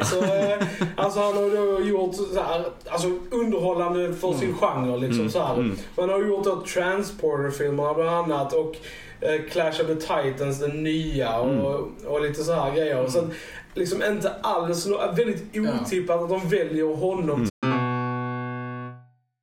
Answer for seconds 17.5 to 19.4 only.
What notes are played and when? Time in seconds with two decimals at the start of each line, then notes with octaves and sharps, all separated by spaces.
17.63 C3
17.71 B2